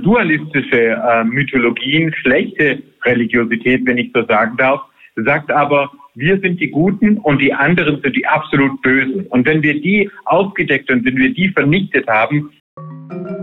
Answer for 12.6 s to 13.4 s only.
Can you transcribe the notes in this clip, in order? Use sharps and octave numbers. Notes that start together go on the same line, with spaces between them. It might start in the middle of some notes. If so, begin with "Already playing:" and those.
D#3
C4
F3 G3 F4 F#4 C5 E5
F#3 G4 D#5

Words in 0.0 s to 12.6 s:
dualistische äh, Mythologien, schlechte Religiosität, wenn ich so sagen darf, sagt aber, wir sind die Guten und die anderen sind die absolut Bösen. Und wenn wir die aufgedeckt und wenn wir die vernichtet haben,